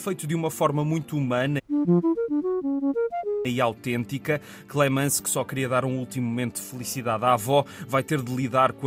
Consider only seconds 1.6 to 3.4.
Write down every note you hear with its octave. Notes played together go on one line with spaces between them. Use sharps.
D4
F3
E4
A#4
D4
F#4
C#4
C#4
A#4
F5
G#4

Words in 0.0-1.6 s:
feito de uma forma muito humana